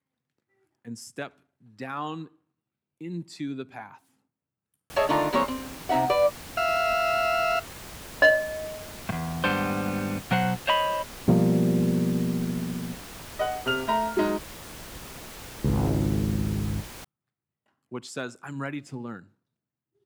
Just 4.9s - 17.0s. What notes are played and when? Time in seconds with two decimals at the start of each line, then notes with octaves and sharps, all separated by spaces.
4.96 G#4 C#5 D#5 E5 G5 A5
5.09 D3 D#3 A3 D4 D#4 F4
5.33 E3 G#3 A#3 C4 C5 C#5
5.48 C4
5.89 C3 C4 D#4 E5 F#5
6.10 B4 D5
6.57 E5 F5
8.22 D#5
9.09 E2 G2
9.44 D#2 G#2 G3 B3 D4 C5
10.31 B2 F#3 C5 F#5
10.67 C5 C#5 D#5 B5
11.28 B2 F3 G3 A#3
13.39 D#5 F#5
13.66 C3 F6 F7
13.88 A3 A#5
14.17 F#3 G#3 D#4
15.64 G#1 C#2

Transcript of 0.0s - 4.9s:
and step down into the path,